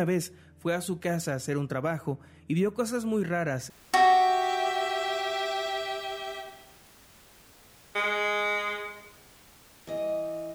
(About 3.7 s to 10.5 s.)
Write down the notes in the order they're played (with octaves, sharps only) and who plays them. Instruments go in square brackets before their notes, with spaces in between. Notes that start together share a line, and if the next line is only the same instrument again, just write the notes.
[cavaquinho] F#4 [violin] G4 E5
[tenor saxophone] G#3
[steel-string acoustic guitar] E3 D#5